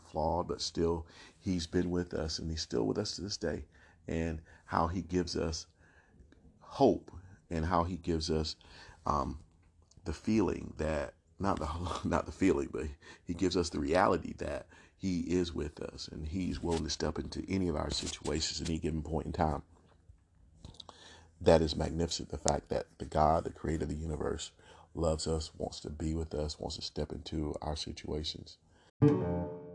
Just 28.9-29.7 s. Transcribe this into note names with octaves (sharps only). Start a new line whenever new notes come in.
D3
F#3
F2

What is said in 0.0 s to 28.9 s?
flawed, but still he's been with us and he's still with us to this day. And how he gives us hope and how he gives us um, the feeling that not the not the feeling, but he gives us the reality that he is with us and he's willing to step into any of our situations at any given point in time that is magnificent. The fact that the God that created the universe loves us, wants to be with us, wants to step into our situations.